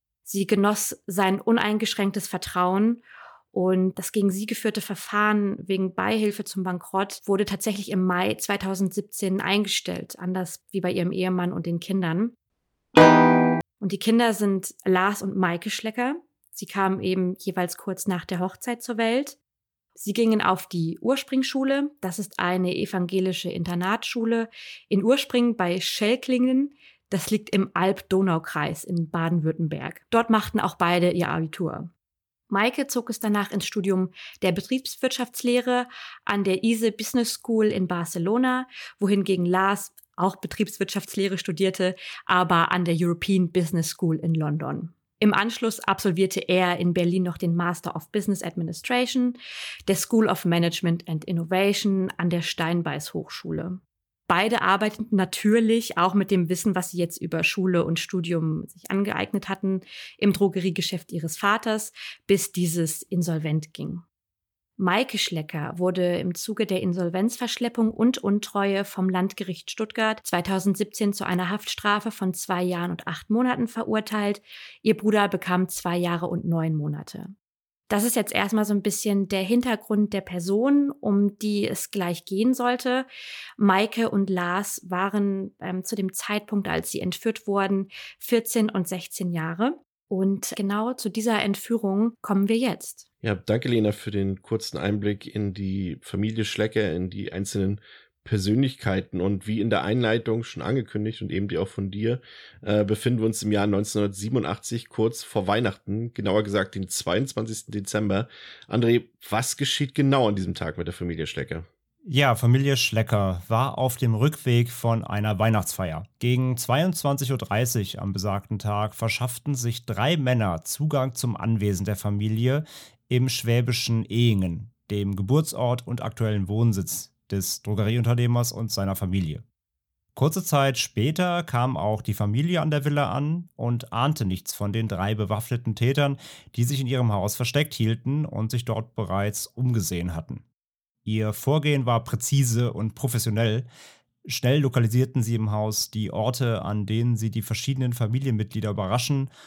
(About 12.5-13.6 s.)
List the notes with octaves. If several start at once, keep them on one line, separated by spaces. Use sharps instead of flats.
E3 B3 D#4 G4 B4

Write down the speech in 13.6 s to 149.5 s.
Und die Kinder sind Lars und Maike Schlecker. Sie kamen eben jeweils kurz nach der Hochzeit zur Welt. Sie gingen auf die Urspringschule. Das ist eine evangelische Internatsschule in Urspring bei Schellklingen. Das liegt im Alb-Donau-Kreis in Baden-Württemberg. Dort machten auch beide ihr Abitur. Maike zog es danach ins Studium der Betriebswirtschaftslehre an der ISE Business School in Barcelona, wohingegen Lars auch Betriebswirtschaftslehre studierte, aber an der European Business School in London. Im Anschluss absolvierte er in Berlin noch den Master of Business Administration der School of Management and Innovation an der Steinbeis Hochschule. Beide arbeiteten natürlich auch mit dem Wissen, was sie jetzt über Schule und Studium sich angeeignet hatten, im Drogeriegeschäft ihres Vaters, bis dieses insolvent ging. Maike Schlecker wurde im Zuge der Insolvenzverschleppung und Untreue vom Landgericht Stuttgart 2017 zu einer Haftstrafe von zwei Jahren und acht Monaten verurteilt. Ihr Bruder bekam zwei Jahre und neun Monate. Das ist jetzt erstmal so ein bisschen der Hintergrund der Person, um die es gleich gehen sollte. Maike und Lars waren ähm, zu dem Zeitpunkt, als sie entführt wurden, 14 und 16 Jahre. Und genau zu dieser Entführung kommen wir jetzt. Ja, danke Lena für den kurzen Einblick in die Familie Schlecker, in die einzelnen Persönlichkeiten und wie in der Einleitung schon angekündigt und eben die auch von dir, äh, befinden wir uns im Jahr 1987 kurz vor Weihnachten, genauer gesagt den 22. Dezember. André, was geschieht genau an diesem Tag mit der Familie Schlecker? Ja, Familie Schlecker war auf dem Rückweg von einer Weihnachtsfeier. Gegen 22.30 Uhr am besagten Tag verschafften sich drei Männer Zugang zum Anwesen der Familie im schwäbischen Ehingen, dem Geburtsort und aktuellen Wohnsitz des Drogerieunternehmers und seiner Familie. Kurze Zeit später kam auch die Familie an der Villa an und ahnte nichts von den drei bewaffneten Tätern, die sich in ihrem Haus versteckt hielten und sich dort bereits umgesehen hatten. Ihr Vorgehen war präzise und professionell. Schnell lokalisierten sie im Haus die Orte, an denen sie die verschiedenen Familienmitglieder überraschen